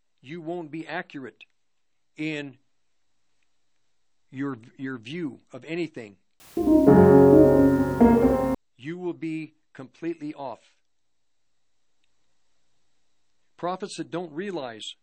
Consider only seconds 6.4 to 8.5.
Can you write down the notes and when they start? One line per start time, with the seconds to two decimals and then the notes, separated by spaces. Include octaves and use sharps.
6.57 F4
6.67 D#4
6.76 C#4
6.86 F#2 C#3 G#3 C4
7.09 C#4
7.32 D#4
7.44 C4
7.55 C#4
7.78 C4
8.00 A#3
8.22 C4